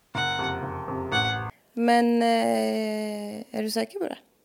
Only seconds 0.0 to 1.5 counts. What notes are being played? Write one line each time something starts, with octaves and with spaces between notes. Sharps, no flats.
F#1 F#5
F2 C3
F#1
F2 C3
A1 F#5